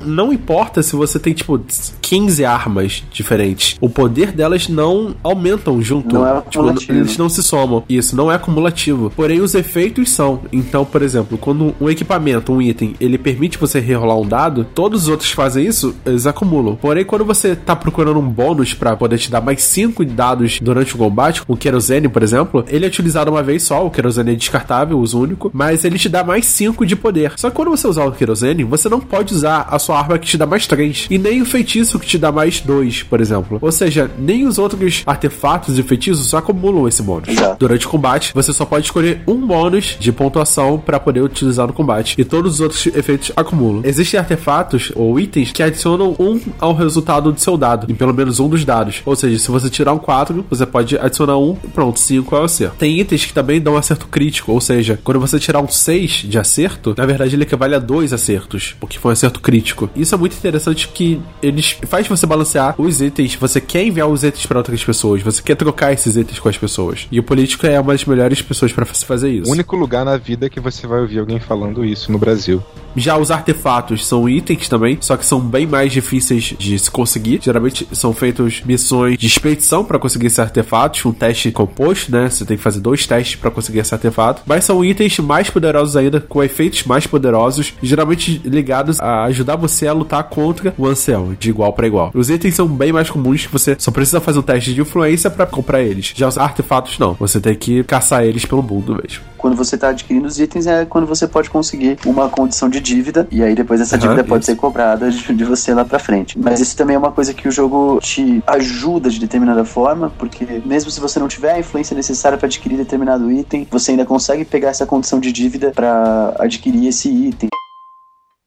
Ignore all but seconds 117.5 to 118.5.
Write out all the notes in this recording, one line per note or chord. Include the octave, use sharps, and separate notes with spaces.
C6